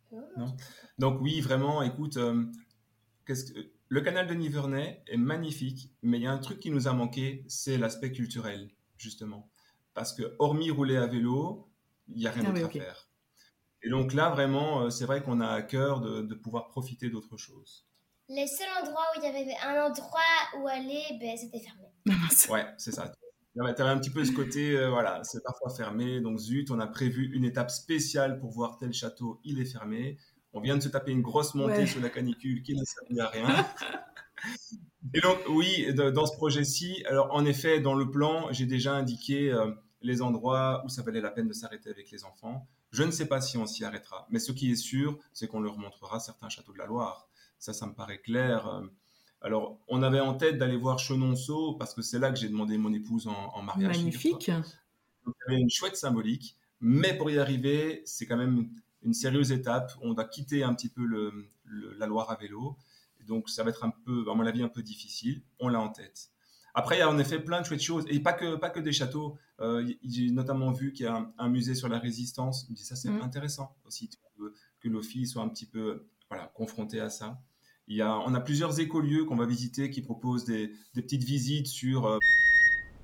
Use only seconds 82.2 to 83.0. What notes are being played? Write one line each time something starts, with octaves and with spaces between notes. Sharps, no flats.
A#6